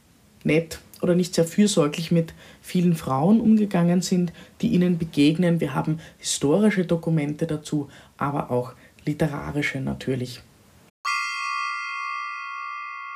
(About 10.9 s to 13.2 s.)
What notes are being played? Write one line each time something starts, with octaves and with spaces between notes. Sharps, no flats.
C#6 D6 F6 B6 C7 D#7